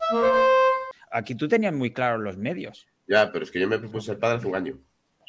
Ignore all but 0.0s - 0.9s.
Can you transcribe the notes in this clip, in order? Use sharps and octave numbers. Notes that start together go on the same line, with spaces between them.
E5
A#3
C5
C5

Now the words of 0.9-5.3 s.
Aquí tú tenías muy claros los medios. Ya, pero es que yo me propuse ser padre hace un año.